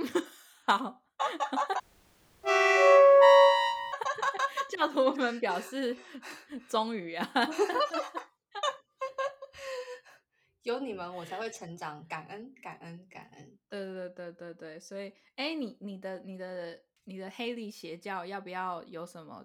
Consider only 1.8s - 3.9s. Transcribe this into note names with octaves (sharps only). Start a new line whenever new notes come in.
F#4 G4 E5
C#5
A#5 B5